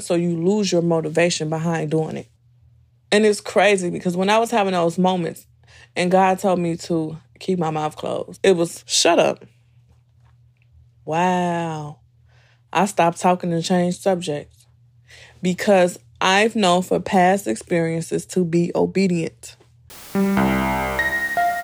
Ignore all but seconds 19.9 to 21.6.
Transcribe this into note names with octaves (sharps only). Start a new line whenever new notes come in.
G3
C2
A#6
F5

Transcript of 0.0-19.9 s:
So you lose your motivation behind doing it. And it's crazy because when I was having those moments and God told me to keep my mouth closed, it was shut up. Wow. I stopped talking and changed subjects because I've known for past experiences to be obedient,